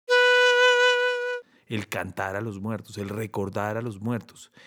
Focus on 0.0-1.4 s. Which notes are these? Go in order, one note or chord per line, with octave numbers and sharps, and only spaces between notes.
B4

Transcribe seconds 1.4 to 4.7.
el cantar a los muertos, el recordar a los muertos,